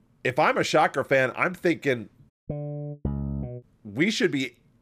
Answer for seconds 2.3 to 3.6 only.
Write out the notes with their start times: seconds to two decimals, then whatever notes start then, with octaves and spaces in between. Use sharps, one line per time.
2.49 D3
3.04 C#2
3.43 B2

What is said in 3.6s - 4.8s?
we should be